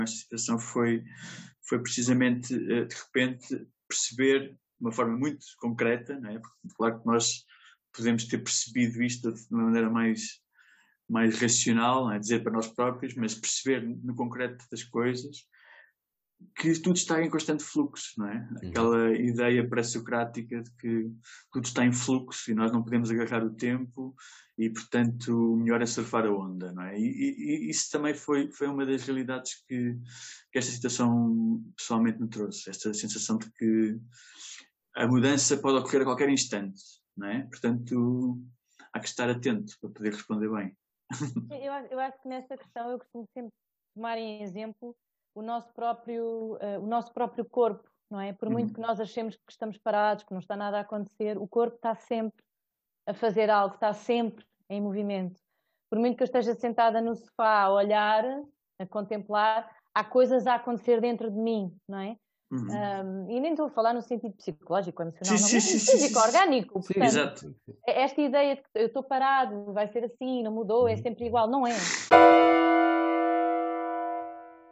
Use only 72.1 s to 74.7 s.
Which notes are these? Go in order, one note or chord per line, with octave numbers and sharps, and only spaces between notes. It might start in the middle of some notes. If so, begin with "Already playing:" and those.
E4 B4 D5 F5 F#5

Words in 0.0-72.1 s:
esta situação, foi, foi precisamente, eh, de repente, perceber de uma forma muito concreta, não é? porque claro que nós podemos ter percebido isto de uma maneira mais, mais racional, não é? dizer para nós próprios, mas perceber no concreto das coisas, que tudo está em constante fluxo, não é? Uhum. Aquela ideia pré-socrática de que tudo está em fluxo e nós não podemos agarrar o tempo e, portanto, o melhor é surfar a onda, não é? E, e, e isso também foi, foi uma das realidades que, que esta situação pessoalmente me trouxe, esta sensação de que a mudança pode ocorrer a qualquer instante, não é? Portanto, há que estar atento para poder responder bem. Eu, eu acho que nessa questão eu costumo sempre tomar em exemplo o nosso próprio, uh, o nosso próprio corpo, não é? Por muito uhum. que nós achemos que estamos parados, que não está nada a acontecer, o corpo está sempre a fazer algo, está sempre em movimento. Por muito que eu esteja sentada no sofá a olhar, a contemplar, há coisas a acontecer dentro de mim, não é? Uhum. Um, e nem estou a falar no sentido psicológico, emocional, sim, não, sim, sim, físico, orgânico. Portanto, exato. É esta ideia de que eu estou parado, vai ser assim, não mudou, é uhum. sempre igual. Não é.